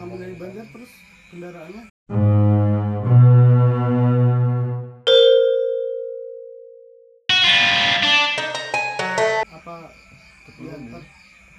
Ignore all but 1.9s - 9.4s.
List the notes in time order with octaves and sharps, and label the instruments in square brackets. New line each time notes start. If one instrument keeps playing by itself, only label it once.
[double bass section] G#2
B2
[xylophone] A#4 C5
[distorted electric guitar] F#4
G3 F4
D4
[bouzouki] D#4
A#5
G#5
F#3
A3